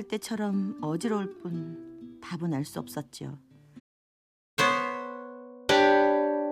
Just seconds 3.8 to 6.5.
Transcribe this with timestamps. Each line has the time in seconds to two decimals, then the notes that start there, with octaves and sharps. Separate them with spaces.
4.58 B3 C5 C#5
5.69 D4 G4 B4 C#5